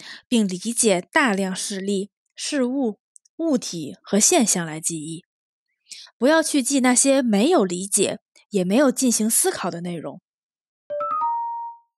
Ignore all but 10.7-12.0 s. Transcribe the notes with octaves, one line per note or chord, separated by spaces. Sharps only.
D5
E6
D#6
A#5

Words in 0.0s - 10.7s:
并理解大量事例、事物、物体和现象来记忆。不要去记那些没有理解也没有进行思考的内容。